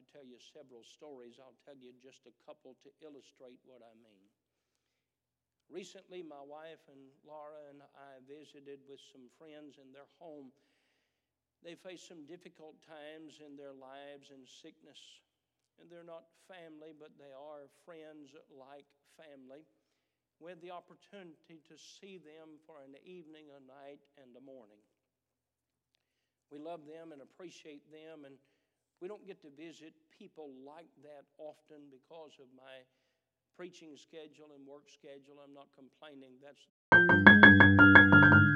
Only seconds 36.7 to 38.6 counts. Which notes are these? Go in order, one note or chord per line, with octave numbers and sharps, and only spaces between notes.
F3 G6
G2 G6
G#3 G#6
G2 G#6
G2 G#6
G2 F6
G2 G#6
D3 F6
G6
G#2 F6